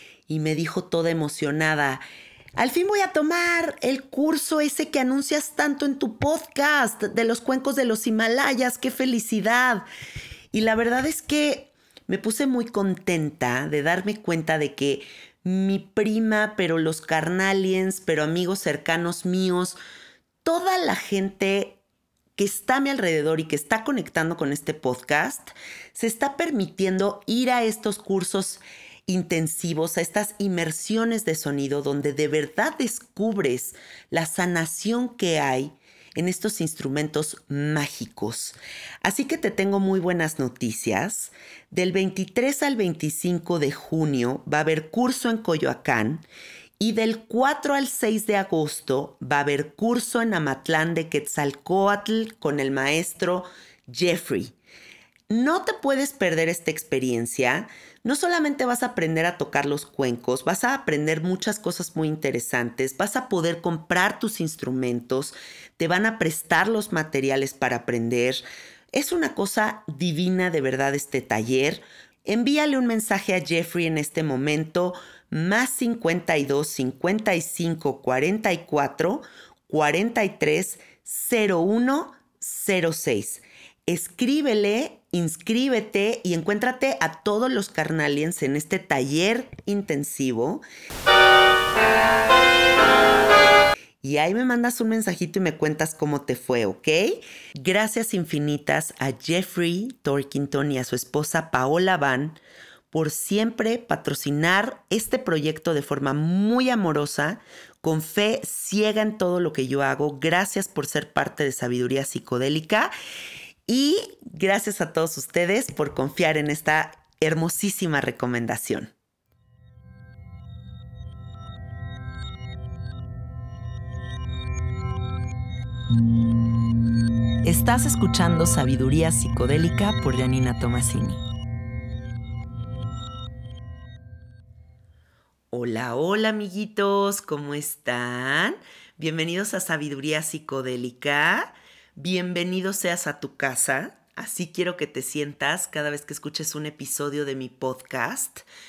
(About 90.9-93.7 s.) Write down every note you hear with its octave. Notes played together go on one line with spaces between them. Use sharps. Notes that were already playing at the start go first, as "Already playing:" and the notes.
F#4 A#4 B4 D5 D#5 G5
C3 A3 A#3
C4 F4 B4 C5
G#2 C3 E3 A#3 C4
E3 B3 D4 G#4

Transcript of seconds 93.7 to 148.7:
Y ahí me mandas un mensajito y me cuentas cómo te fue, ¿ok? Gracias infinitas a Jeffrey Torkington y a su esposa Paola Van por siempre patrocinar este proyecto de forma muy amorosa, con fe ciega en todo lo que yo hago. Gracias por ser parte de Sabiduría Psicodélica y gracias a todos ustedes por confiar en esta hermosísima recomendación. Estás escuchando Sabiduría Psicodélica por Janina Tomasini. Hola, hola amiguitos, ¿cómo están? Bienvenidos a Sabiduría Psicodélica. Bienvenido seas a tu casa. Así quiero que te sientas cada vez que escuches un episodio de mi podcast,